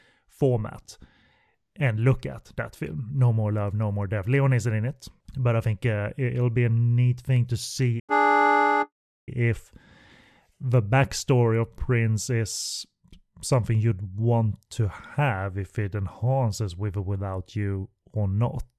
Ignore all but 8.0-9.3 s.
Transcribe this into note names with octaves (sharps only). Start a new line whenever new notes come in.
D4 G#4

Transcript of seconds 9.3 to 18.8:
if the backstory of Prince is something you'd want to have if it enhances with or without you or not.